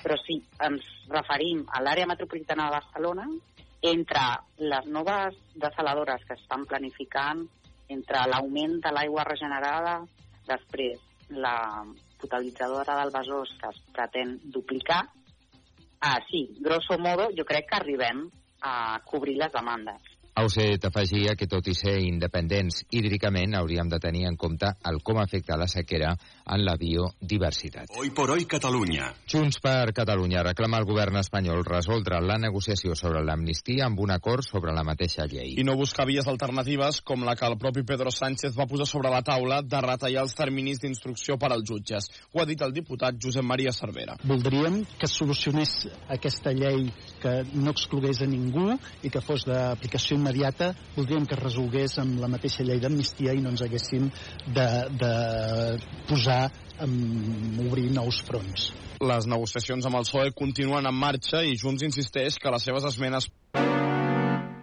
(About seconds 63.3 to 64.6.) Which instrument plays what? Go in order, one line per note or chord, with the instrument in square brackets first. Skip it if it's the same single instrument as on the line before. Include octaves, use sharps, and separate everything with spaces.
[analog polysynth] C#3 F#3 A#3 B3 D4